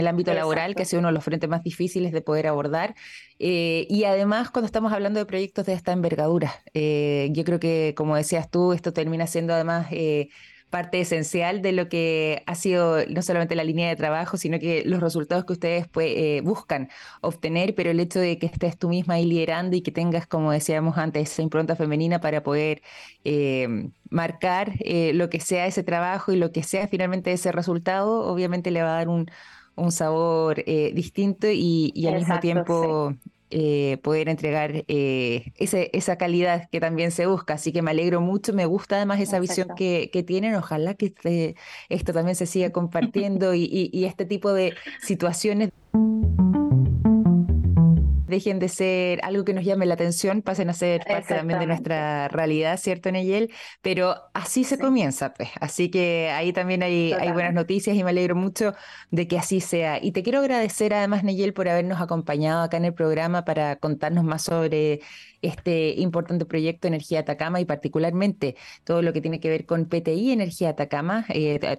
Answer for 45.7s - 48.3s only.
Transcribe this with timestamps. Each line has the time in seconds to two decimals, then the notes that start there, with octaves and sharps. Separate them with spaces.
45.94 A3
46.23 E2
46.39 F#3
46.55 D4
46.71 C3
46.85 E1
47.05 A3
47.25 F3
47.49 D#2
47.64 F2
47.77 E3
47.97 C#2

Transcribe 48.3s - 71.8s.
dejen de ser algo que nos llame la atención, pasen a ser parte también de nuestra realidad, ¿cierto, Neyel? Pero así se comienza, pues. Así que ahí también hay, hay buenas noticias y me alegro mucho de que así sea. Y te quiero agradecer además, Neyel, por habernos acompañado acá en el programa para contarnos más sobre este importante proyecto Energía Atacama y particularmente todo lo que tiene que ver con PTI Energía Atacama, eh,